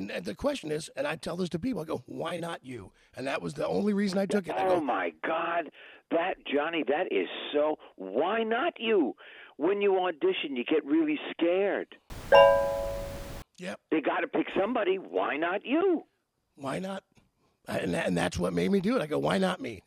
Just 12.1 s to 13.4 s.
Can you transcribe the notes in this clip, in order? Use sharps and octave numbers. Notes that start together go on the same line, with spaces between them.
C#5 E5 G#5 B5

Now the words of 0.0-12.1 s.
and, and the question is, and I tell this to people, I go, why not you? And that was the only reason I took it. I Oh my God, that Johnny, that is so. Why not you? When you audition, you get really scared.